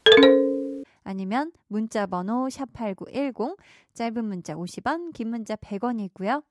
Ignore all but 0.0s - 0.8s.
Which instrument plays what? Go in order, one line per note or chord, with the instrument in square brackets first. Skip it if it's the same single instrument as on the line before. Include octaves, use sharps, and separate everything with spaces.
[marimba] A4
A#4
C#4
C5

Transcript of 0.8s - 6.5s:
아니면 문자 번호 샵8910 짧은 문자 50원, 긴 문자 100원이고요.